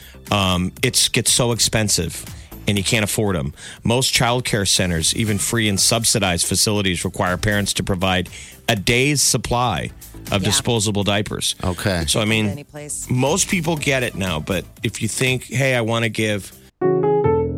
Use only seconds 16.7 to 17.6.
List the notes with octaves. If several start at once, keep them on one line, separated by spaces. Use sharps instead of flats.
C#3 E3 F#4
G#4
E1 A4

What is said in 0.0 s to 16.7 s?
um, it gets so expensive and you can't afford them. Most child care centers, even free and subsidized facilities, require parents to provide a day's supply of Yeah. disposable diapers. Okay. So, I mean, Any place. most people get it now, but if you think, hey, I want to give,